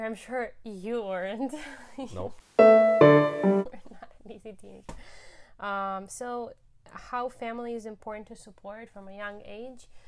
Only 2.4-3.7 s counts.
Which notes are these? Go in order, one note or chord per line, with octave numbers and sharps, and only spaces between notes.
A3 E5
D3 D5
G3